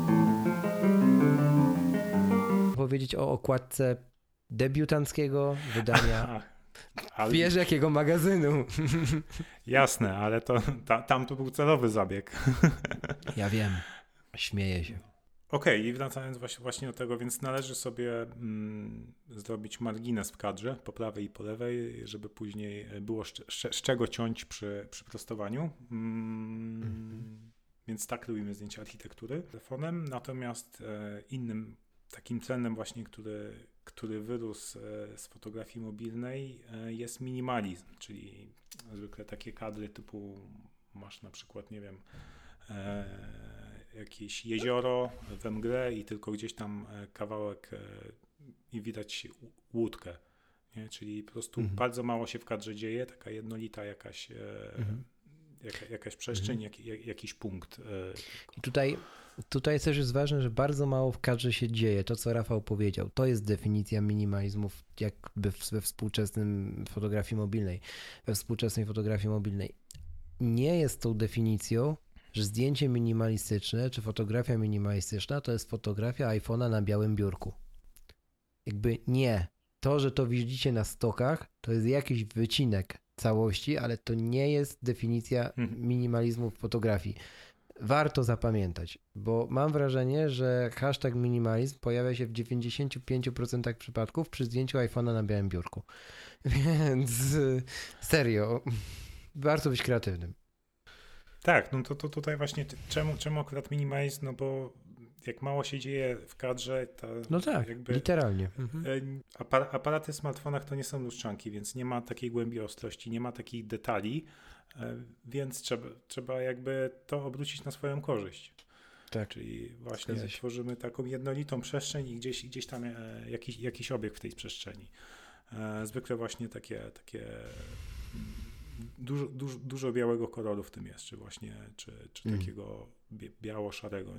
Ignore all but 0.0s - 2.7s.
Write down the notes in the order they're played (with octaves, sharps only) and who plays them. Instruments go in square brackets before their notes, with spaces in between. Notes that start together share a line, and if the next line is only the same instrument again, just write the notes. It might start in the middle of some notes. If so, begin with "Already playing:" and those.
Already playing: [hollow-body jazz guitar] E2
A2
A2
F3
G#3
G3
C3
D3
D3
F2
F2
G#3
G2
A#3
G3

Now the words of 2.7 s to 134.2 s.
powiedzieć o okładce debiutanckiego wydania. Ale... Wiesz jakiego magazynu. Jasne, ale to ta, tam to był celowy zabieg. Ja wiem. Śmieję się. Okej, okay, i wracając właśnie, właśnie do tego, więc należy sobie mm, zrobić margines w kadrze po prawej i po lewej, żeby później było z, z czego ciąć przy, przy prostowaniu. Mm, mm. Więc tak robimy zdjęcia architektury telefonem. Natomiast e, innym takim trendem właśnie, który, który wyrósł e, z fotografii mobilnej e, jest minimalizm, czyli zwykle takie kadry typu masz na przykład, nie wiem, jakieś jezioro we mgle i tylko gdzieś tam kawałek i widać łódkę. Nie? Czyli po prostu mhm. bardzo mało się w kadrze dzieje, taka jednolita jakaś mhm jaka, jakaś przestrzeń, mhm. jak, jak, jakiś punkt. E, I tutaj, tutaj też jest ważne, że bardzo mało w kadrze się dzieje. To, co Rafał powiedział, to jest definicja minimalizmu jakby we współczesnym fotografii mobilnej, we współczesnej fotografii mobilnej. Nie jest tą definicją, że zdjęcie minimalistyczne czy fotografia minimalistyczna to jest fotografia iPhone'a na białym biurku. Jakby nie. To, że to widzicie na stokach, to jest jakiś wycinek całości, ale to nie jest definicja mhm. minimalizmu w fotografii. Warto zapamiętać, bo mam wrażenie, że hashtag minimalizm pojawia się w 95% przypadków przy zdjęciu iPhone'a na białym biurku. Więc serio, warto być kreatywnym. Tak, no to, to tutaj właśnie czemu, czemu akurat minimalizm? No bo jak mało się dzieje w kadrze, to. No tak, jakby, literalnie. Mhm. E, aparaty w smartfonach to nie są lustrzanki, więc nie ma takiej głębi ostrości, nie ma takich detali, e, więc trzeba, trzeba jakby to obrócić na swoją korzyść. Tak. Czyli właśnie tworzymy taką jednolitą przestrzeń i gdzieś, gdzieś tam e, jakiś, jakiś obiekt w tej przestrzeni. Zwykle właśnie takie, takie dużo, dużo, dużo białego koloru w tym jest, czy właśnie, czy, czy mm. takiego biało-szarego,